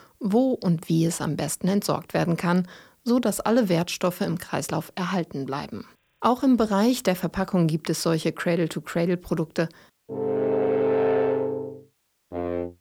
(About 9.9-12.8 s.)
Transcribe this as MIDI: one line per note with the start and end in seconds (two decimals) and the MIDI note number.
10.11 11.84 44
10.11 11.84 48
10.11 11.84 69
12.32 12.64 41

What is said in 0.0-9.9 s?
wo und wie es am besten entsorgt werden kann, so dass alle Wertstoffe im Kreislauf erhalten bleiben. Auch im Bereich der Verpackung gibt es solche Cradle-to-Cradle-Produkte.